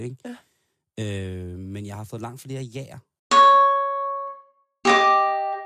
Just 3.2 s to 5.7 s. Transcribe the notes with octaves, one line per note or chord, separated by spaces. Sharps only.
C#5
G4 D#5 D6